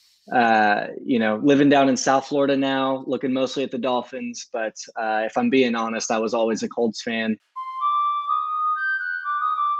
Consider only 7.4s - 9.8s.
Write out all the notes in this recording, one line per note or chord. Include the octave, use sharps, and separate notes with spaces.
C6
D6
D#6
G6
F#6
D6
D#6
D6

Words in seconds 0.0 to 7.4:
Uh, you know, living down in South Florida now, looking mostly at the Dolphins. But uh, if I'm being honest, I was always a Colts fan.